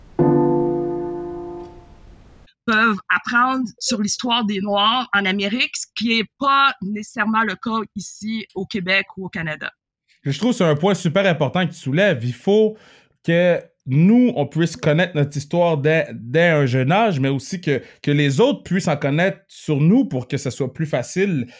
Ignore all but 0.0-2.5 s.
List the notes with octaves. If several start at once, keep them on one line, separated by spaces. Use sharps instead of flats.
D3 F3 B3 D4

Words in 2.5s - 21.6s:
peuvent apprendre sur l'histoire des Noirs en Amérique, ce qui est pas nécessairement le cas ici au Québec ou au Canada. Je trouve que c'est un point super important que tu. Il faut que nous, on puisse connaître notre histoire dès, un jeune âge, mais aussi que, que les autres puissent en connaître sur nous pour que ce soit plus facile.